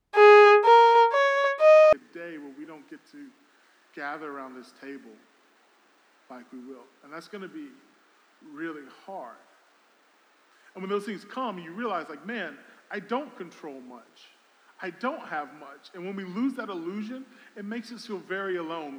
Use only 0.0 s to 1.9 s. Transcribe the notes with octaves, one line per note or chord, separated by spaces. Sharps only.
G#4
A#4
C#5
D#5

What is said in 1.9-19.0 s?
a day where we don't get to gather around this table like we will. And that's going to be really hard. And when those things come, you realize, like, man, I don't control much. I don't have much. And when we lose that illusion, it makes us feel very alone.